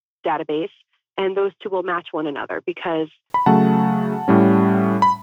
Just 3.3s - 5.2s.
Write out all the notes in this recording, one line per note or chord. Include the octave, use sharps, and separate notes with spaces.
B5
C#3 F#3 A3 F#5 A5
A2 G3 C#4
B5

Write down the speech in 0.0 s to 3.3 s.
database, and those two will match one another because